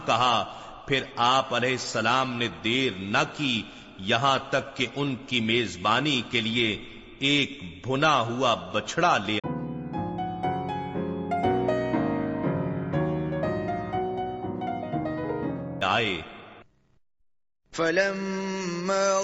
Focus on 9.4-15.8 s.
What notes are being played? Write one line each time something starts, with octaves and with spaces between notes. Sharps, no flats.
D#2 C#3 F3 B3 B4
A#1 G#2 F3 G#5
F#5
F#2 C#3 F3 F#5
G#5
F#2 F3 G#3 C#4
F5
B1 B2 F#3 A#3 C#4 F#5
D#5
G#1 G#2 D#3 A#3 C#4
G#1 F#2 C#3 F3
D#2 D#3 F#3 C#5
C#5
A#1 G#2 F#3 D#5
F5
B1 B2 F#3 F#5
F#5
A#1 G#2 D#3 F#3 B3
F#5
F5
D#5
F1 D#2 D#3 F5
D#5
B4
G#4
A#4
F1 F2 D#3 C#4
D#4
C#4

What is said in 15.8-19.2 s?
آئے۔ فلما